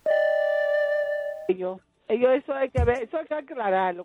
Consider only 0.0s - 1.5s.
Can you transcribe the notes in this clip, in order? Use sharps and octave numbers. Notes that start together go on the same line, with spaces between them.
D5 D#5 G5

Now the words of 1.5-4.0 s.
ellos. Ellos eso hay que ver, eso hay que aclararlo,